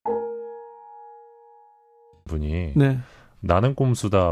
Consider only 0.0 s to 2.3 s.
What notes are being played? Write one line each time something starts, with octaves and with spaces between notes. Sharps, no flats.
A#4 G#5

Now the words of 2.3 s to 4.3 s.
분이 네, 나는 꼼수다